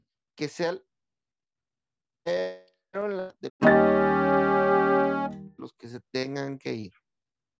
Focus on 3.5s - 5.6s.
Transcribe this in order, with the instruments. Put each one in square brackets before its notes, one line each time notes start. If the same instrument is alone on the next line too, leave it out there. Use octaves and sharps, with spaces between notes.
[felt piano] D#2 D#5 A6 [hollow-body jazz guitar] D#3 G3 [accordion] C#4 [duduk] G4